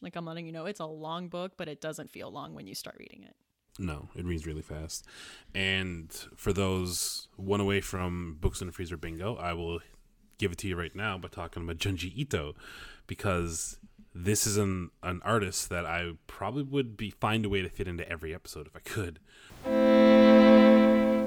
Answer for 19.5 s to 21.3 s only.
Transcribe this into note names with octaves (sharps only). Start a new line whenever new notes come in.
A3 C4 E4